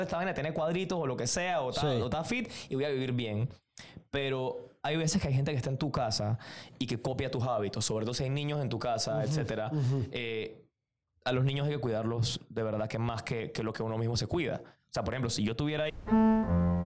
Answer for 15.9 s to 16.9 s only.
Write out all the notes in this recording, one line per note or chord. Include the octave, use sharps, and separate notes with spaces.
A3
F2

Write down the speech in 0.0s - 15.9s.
esta vaina, tener cuadritos o lo que sea, o está, Sí. o está fit y voy a vivir bien. Pero hay veces que hay gente que está en tu casa y que copia tus hábitos, sobre todo si hay niños en tu casa, etcétera. Eh, a los niños hay que cuidarlos de verdad que más que, que lo que uno mismo se cuida. O sea, por ejemplo, si yo tuviera